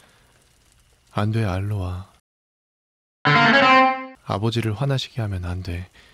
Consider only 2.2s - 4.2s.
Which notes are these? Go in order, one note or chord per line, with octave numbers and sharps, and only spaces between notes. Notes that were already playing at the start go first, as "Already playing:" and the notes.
D3
A#3
A3
C#4
C4